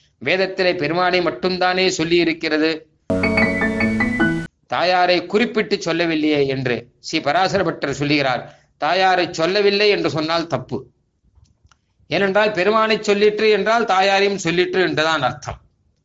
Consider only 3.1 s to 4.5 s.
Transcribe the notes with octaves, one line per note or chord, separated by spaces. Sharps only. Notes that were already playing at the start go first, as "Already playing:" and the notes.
Already playing: F#2
A3 C#7
C#7
F#2 B6
A3 A6
A2 C#7
B3 B6
E3 F#6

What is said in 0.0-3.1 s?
வேதத்திலே பெருமானை மட்டும்தானே சொல்லி இருக்கிறது